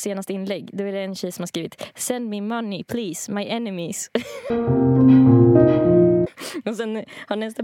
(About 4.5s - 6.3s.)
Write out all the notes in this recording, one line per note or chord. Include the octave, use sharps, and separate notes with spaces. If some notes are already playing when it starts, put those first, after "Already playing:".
Already playing: A#3
C3
C4
A#2
D#4
F3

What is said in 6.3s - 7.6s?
och sen har nästa